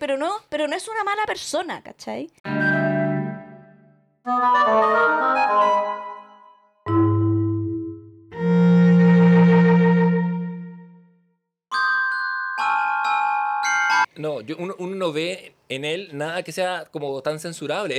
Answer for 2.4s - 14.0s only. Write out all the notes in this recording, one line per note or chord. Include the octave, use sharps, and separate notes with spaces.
D2 G3 D#5
G6
E5
B3
B4
D5
A3
D#5
A#4
D#4
C4
G#5
G#3
B5
G#2 E4
F3 A#4
C6 D6 D#6 G6 G#6
F#6
G#5 A5 C#6 E6 F6 D#7
G#5 A5 E6
F6 G6 C7 C#7 F#7
A5 B5 D6 G6 G#6 C#7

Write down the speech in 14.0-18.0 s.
No, yo, uno, uno no ve en él nada que sea como tan censurable.